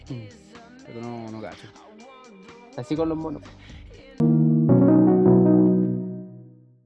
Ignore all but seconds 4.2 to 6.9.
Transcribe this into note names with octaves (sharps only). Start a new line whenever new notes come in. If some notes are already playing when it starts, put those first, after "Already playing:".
Already playing: D#3 A#3 E4
B2 F#3 B3 C#4
C#4
D#4
F#4
B2 F#3 B3 E4
D#4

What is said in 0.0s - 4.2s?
pero no, no cacho. Así con los monos.